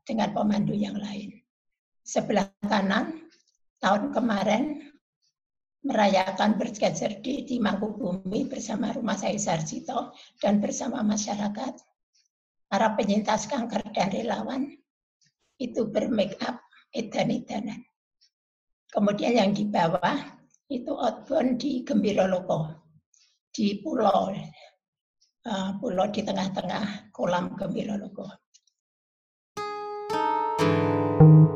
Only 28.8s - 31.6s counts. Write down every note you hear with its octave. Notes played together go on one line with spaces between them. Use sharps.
G#4
D#4 A4
G#2 D3 E3
D#3